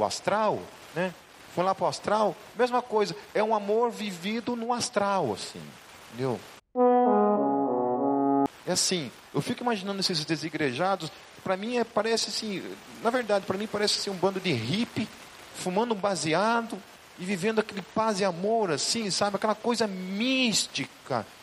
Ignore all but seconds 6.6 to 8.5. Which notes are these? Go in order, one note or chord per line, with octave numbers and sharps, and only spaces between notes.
B3
G#3
C#3
B2
C#3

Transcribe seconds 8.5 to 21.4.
É assim. Eu fico imaginando esses desigrejados. Para mim é, parece assim. Na verdade, para mim parece assim um bando de hippie fumando um baseado e vivendo aquele paz e amor, assim, sabe? Aquela coisa mística,